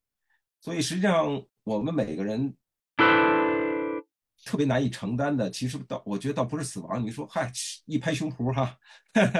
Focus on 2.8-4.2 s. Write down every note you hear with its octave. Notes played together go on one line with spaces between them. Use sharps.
D4 E4 A4 B4 C5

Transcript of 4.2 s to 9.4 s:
特别难以承担的，其实倒我觉得倒不是死亡，你说嗨一拍胸脯哈，